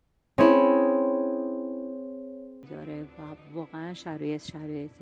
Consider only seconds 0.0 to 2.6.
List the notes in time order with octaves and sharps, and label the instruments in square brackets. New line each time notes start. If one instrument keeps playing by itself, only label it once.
[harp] C4 G#4 C#5 [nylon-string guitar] C#4 E4